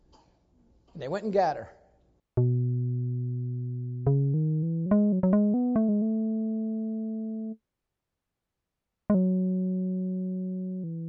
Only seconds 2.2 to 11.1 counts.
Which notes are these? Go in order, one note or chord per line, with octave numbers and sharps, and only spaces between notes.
B2
C#3
D#3
E3
F#3
G#3
F#3
F#3
G#3
B3
A3
G#3
A3
G#3
F#3
E3